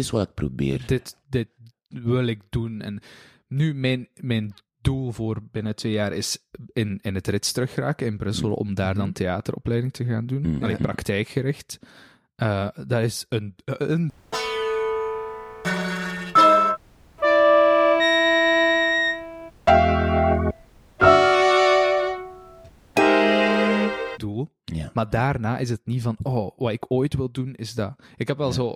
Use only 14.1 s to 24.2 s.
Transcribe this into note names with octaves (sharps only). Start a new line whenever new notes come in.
A3 B3
F3
G3 D#4 C5 E6
E4 D5
A#6
E2 G#3 F#4 E5 F5 G5
F#4 D5 E5 E6 F6
G#3 D#4 G4 A#4 C5 E5 G#5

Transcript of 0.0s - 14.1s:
is wat ik probeer. dit, dit wil ik doen. En nu, mijn, mijn doel voor binnen twee jaar is in, in het rits teruggeraken in Brussel, om daar dan theateropleiding te gaan doen. Mm. Allee, praktijkgericht. Eh, dat is een, een